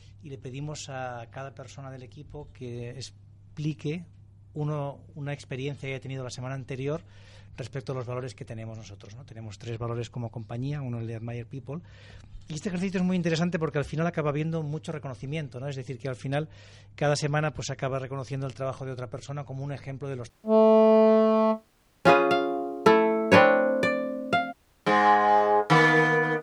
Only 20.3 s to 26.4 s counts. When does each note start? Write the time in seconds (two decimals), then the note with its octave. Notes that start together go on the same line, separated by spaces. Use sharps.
20.46 A3
22.05 C#4 F4 G#4 B4
22.31 F5
22.86 A3 E4 A4
23.32 C4 D4 B4 C#5
23.83 D5
24.33 F5
24.86 G#2 G#3
25.70 D#3 A#3 B3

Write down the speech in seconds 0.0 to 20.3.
y le pedimos a cada persona del equipo que explique uno, una experiencia que haya tenido la semana anterior respecto a los valores que tenemos nosotros. ¿no? Tenemos tres valores como compañía, uno el de Admire People. Y este ejercicio es muy interesante porque al final acaba habiendo mucho reconocimiento, ¿no? Es decir, que al final cada semana pues acaba reconociendo el trabajo de otra persona como un ejemplo de los